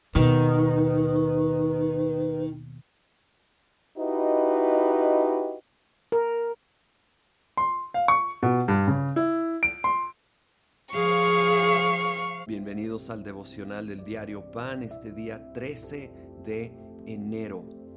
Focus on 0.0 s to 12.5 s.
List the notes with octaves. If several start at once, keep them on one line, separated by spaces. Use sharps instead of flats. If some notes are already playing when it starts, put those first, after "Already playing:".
D#2 B2 D#3 B4
D#4 E4 F#4 G4 B4 D#5
A#4
C6
F5
C#6
B2
G2
C#3
E4
D7
C6
F3 G#4 C5 F5 C#6